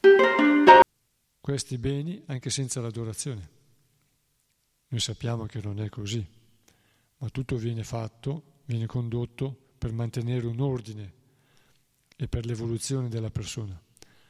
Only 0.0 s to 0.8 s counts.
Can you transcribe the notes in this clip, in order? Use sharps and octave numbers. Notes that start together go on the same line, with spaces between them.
G4
A#4 C5
D4
F#4 C5 D#5 A#5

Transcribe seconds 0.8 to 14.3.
questi beni anche senza l'adorazione. Noi sappiamo che non è così, ma tutto viene fatto, viene condotto per mantenere un ordine e per l'evoluzione della persona.